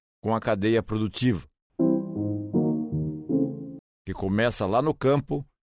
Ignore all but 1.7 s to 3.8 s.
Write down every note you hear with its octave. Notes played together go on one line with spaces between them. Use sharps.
E3 G3 C4 E4
G#2
D#3 F#3 A#3 D#4
D#2
C#3 E3 A3 C4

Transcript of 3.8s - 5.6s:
que começa lá no campo